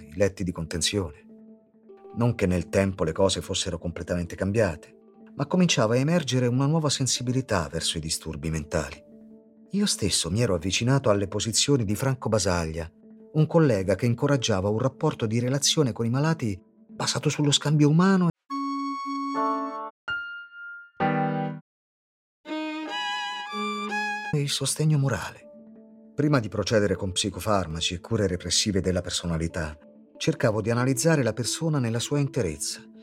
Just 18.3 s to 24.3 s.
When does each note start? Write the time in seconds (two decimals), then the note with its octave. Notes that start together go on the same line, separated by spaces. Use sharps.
18.50 C#4 C#6
19.05 C#4
19.34 A3 D4 A4
20.08 F6
21.00 D#3 G3 B3
22.46 D#4 D#5
22.88 G#5 B5
23.48 G#3 D6
23.90 G#5